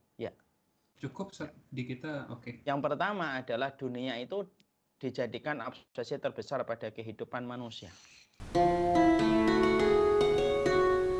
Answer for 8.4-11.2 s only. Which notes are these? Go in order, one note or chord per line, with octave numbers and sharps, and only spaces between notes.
F3
E4
A3
F#4
F#5
G#4
F#5
C#5
F#4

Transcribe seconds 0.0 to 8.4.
Ya. Cukup di kita, oke. Okay. Yang pertama adalah dunia itu dijadikan obsesi terbesar pada kehidupan manusia.